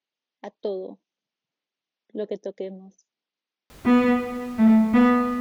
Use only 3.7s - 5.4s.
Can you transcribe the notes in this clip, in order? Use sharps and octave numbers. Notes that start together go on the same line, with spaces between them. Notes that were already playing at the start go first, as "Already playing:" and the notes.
B3
A3
B3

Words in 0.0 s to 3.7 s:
a todo lo que toquemos,